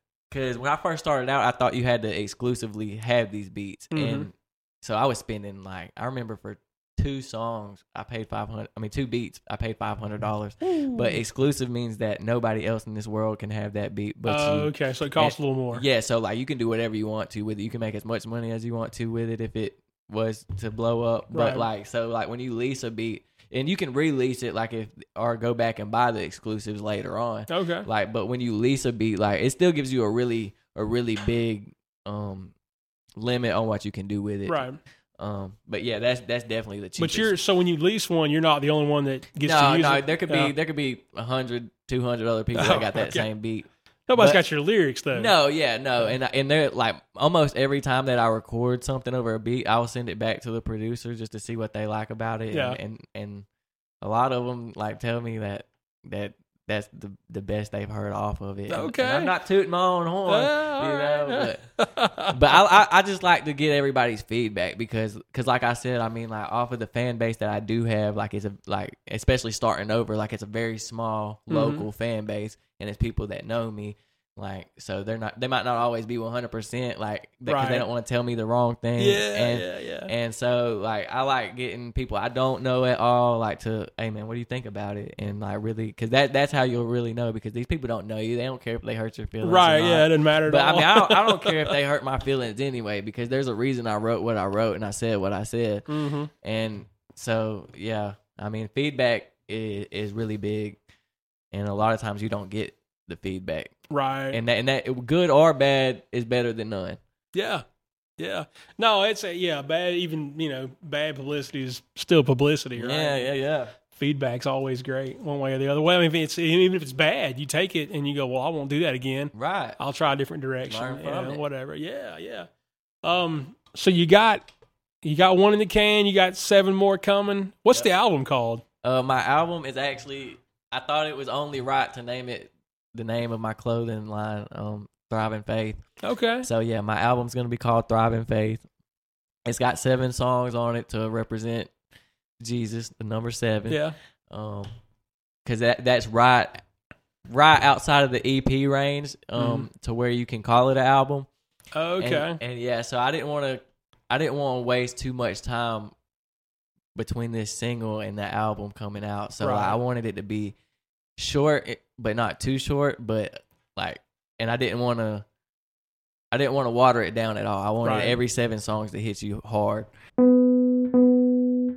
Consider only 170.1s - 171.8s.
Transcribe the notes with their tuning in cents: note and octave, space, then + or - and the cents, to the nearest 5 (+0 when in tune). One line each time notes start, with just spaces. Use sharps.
B3 +20
B3 +15